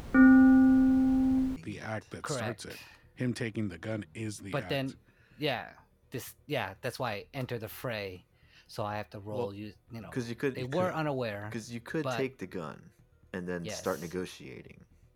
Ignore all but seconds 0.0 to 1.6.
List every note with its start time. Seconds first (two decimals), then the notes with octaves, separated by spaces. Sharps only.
0.14 C4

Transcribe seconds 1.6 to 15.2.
fighting the yet. act that starts it. Him taking the gun is the but act. then, yeah. This yeah. That's why I enter the fray. So I have to roll. Well, you you know. Because you could. They you were could, unaware. Because you could but- take the gun and then start negotiating.